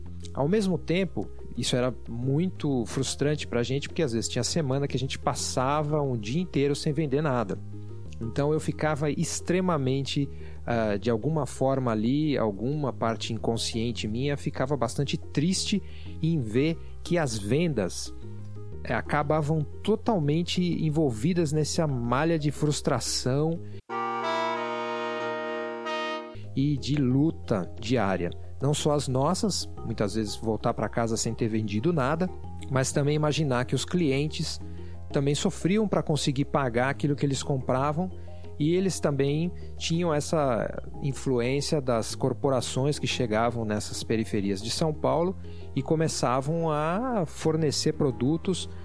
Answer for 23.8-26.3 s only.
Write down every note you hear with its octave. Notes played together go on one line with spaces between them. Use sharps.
A#2 G4
E4
D#4
A#2
D#4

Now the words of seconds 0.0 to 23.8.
Ao mesmo tempo, isso era muito frustrante para a gente, porque às vezes tinha semana que a gente passava um dia inteiro sem vender nada. Então eu ficava extremamente, uh, de alguma forma ali, alguma parte inconsciente minha, ficava bastante triste em ver que as vendas eh, acabavam totalmente envolvidas nessa malha de frustração